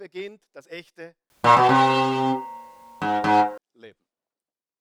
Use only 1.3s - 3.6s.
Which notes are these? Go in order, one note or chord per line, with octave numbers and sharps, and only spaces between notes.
A#2
B2
C3
G#2
G#2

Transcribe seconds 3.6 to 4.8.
Leben.